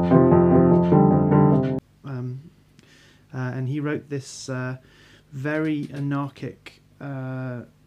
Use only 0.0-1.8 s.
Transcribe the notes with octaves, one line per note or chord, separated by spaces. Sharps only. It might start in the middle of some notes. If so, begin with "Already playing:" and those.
Already playing: F2
C3 F3
F2
C3 F3
F2
D3 G3
F2
D3 G3
C3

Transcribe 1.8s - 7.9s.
Um, uh, and he wrote this uh, very anarchic, uh,